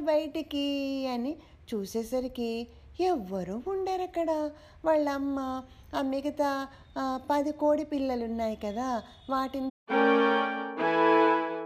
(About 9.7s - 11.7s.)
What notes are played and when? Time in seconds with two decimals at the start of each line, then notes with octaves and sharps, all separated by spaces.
9.90 A3 C#4 A#4 D5 G5
10.76 E3 E4 A4 B4 G#5